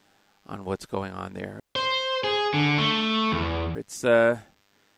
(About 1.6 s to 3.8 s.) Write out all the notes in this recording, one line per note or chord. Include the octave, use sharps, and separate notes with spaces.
C5
G#4
D3
A3
E2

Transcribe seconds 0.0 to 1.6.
on what's going on there.